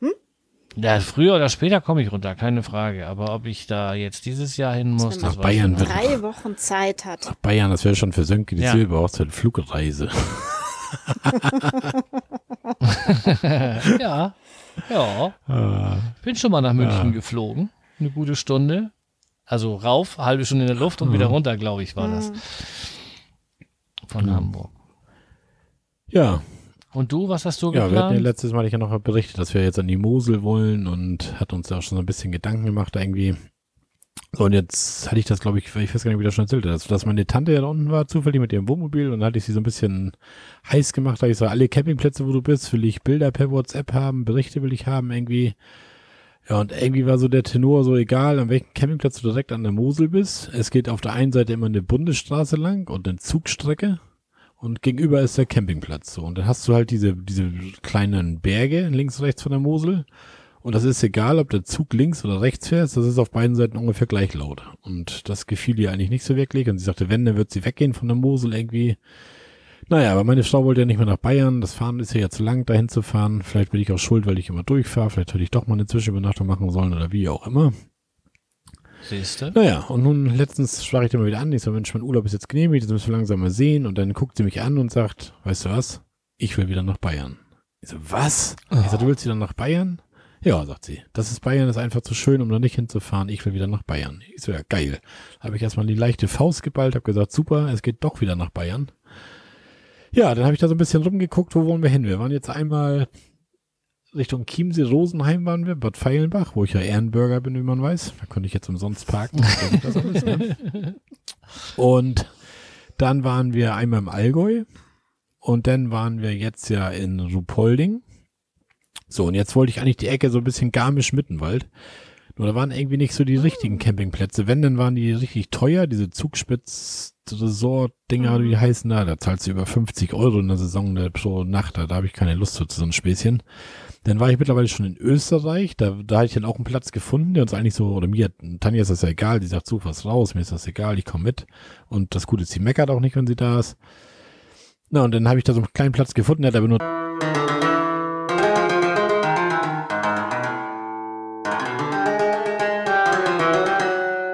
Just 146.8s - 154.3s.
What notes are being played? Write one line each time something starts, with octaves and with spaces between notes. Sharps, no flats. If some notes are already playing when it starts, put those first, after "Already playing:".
Already playing: E3
D#3
D3
D3
E3
F3
G3
G#3
F3
F3
F3
G#3
G#3
D#3
F3
E3
D#3
G#2
G#2
A2
B2
A2
G#2
A2
C3
B2
D3
G3
G#3
G#3
A3
G#3
G#3
G3
F3
F#3
F3
E3
F#3
G3
F#3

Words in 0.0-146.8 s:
Hm? Ja, früher oder später komme ich runter, keine Frage. Aber ob ich da jetzt dieses Jahr hin muss, das Nach Bayern wird drei Wochen Zeit hat. Nach Bayern, das wäre schon für Sönke die ja. Silber auch zur Flugreise. ja, ja. Ah. Bin schon mal nach München ja. geflogen. Eine gute Stunde. Also rauf, halbe Stunde in der Luft und wieder runter, glaube ich, war das. Von Hamburg. Ja, und du, was hast du geplant? Ja, wir hatten ja letztes Mal ich ja noch berichtet, dass wir jetzt an die Mosel wollen und hat uns da auch schon so ein bisschen Gedanken gemacht irgendwie. So, und jetzt hatte ich das, glaube ich, ich weiß gar nicht, wie das schon erzählt dass, dass meine Tante ja da unten war, zufällig mit ihrem Wohnmobil und dann hatte ich sie so ein bisschen heiß gemacht, da ich so, alle Campingplätze, wo du bist, will ich Bilder per WhatsApp haben, Berichte will ich haben irgendwie. Ja, und irgendwie war so der Tenor so egal, an welchem Campingplatz du direkt an der Mosel bist. Es geht auf der einen Seite immer eine Bundesstraße lang und eine Zugstrecke und gegenüber ist der Campingplatz so. Und dann hast du halt diese, diese kleinen Berge links rechts von der Mosel. Und das ist egal, ob der Zug links oder rechts fährt, das ist auf beiden Seiten ungefähr gleich laut. Und das gefiel ihr eigentlich nicht so wirklich. Und sie sagte, wenn, dann wird sie weggehen von der Mosel irgendwie. Naja, aber meine Frau wollte ja nicht mehr nach Bayern. Das Fahren ist ja, ja zu lang, dahin zu fahren. Vielleicht bin ich auch schuld, weil ich immer durchfahre. Vielleicht hätte ich doch mal eine Zwischenübernachtung machen sollen oder wie auch immer. Siehst du? Naja, und nun letztens sprach ich dann mal wieder an. Ich so, Mensch, mein Urlaub ist jetzt genehmigt, jetzt müssen wir langsam mal sehen. Und dann guckt sie mich an und sagt, weißt du was? Ich will wieder nach Bayern. Ich so, was? Oh. Ich so, du willst wieder nach Bayern? Ja, sagt sie. Das ist Bayern, ist einfach zu schön, um da nicht hinzufahren. Ich will wieder nach Bayern. Ich so, ja, geil. Habe ich erstmal die leichte Faust geballt, habe gesagt, super, es geht doch wieder nach Bayern. Ja, dann habe ich da so ein bisschen rumgeguckt, wo wollen wir hin? Wir waren jetzt einmal Richtung Chiemsee, Rosenheim waren wir, Bad Feilenbach, wo ich ja Ehrenbürger bin, wie man weiß. Da konnte ich jetzt umsonst parken. alles, ne? Und dann waren wir einmal im Allgäu und dann waren wir jetzt ja in Rupolding. So, und jetzt wollte ich eigentlich die Ecke so ein bisschen Garmisch-Mittenwald. Nur da waren irgendwie nicht so die richtigen Campingplätze. Wenn, dann waren die richtig teuer, diese Zugspitz-Resort-Dinger, die heißen da. Da zahlst du über 50 Euro in der Saison pro Nacht. Da, da habe ich keine Lust zu, zu so ein Späßchen. Dann war ich mittlerweile schon in Österreich. Da, da hatte ich dann auch einen Platz gefunden, der uns eigentlich so, oder mir, Tanja ist das ja egal. Die sagt, such was raus. Mir ist das egal. Ich komme mit. Und das Gute ist, sie meckert auch nicht, wenn sie da ist. Na, und dann habe ich da so einen kleinen Platz gefunden, der hat aber nur